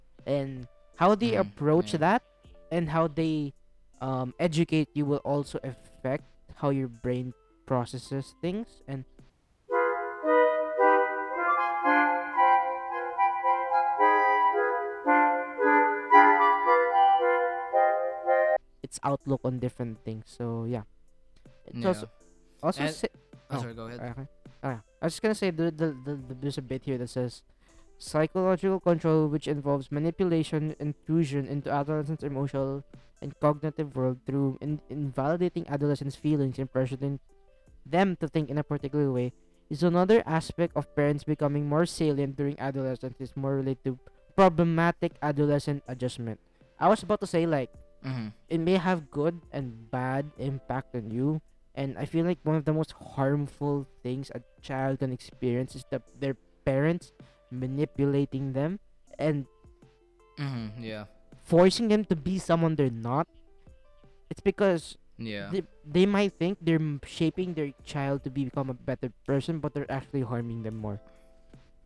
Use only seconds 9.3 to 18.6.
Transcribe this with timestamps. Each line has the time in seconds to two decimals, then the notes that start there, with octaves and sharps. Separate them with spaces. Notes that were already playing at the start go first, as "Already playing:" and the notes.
9.68 F4 G#4 B4
10.21 D#4 B4 D#5
10.75 D#4 G4 B4
11.29 F4 C5
11.47 D6
11.55 G#5 C6
11.82 D4 F4 C5 G#5 C6
12.32 C6
12.36 F4 C5 G5 B5
12.89 F4 B4 G#5 C6
13.16 G5 B5
13.42 F4 C5 G5 B5
13.69 F5 G#5
13.96 D#4 G#4 C5 G5 B5
14.51 F4 G#4 B4
15.04 D4 F4 C5
15.57 D4 G#4 B4
16.10 D4 F4 G#4 G5 B5
16.38 B5 D6
16.64 F4 B4 B5 D6
16.90 G5 B5
17.18 F4 B4
17.71 F4 G#4 C5 D#5 G5
18.24 F4 C5 D#5 G5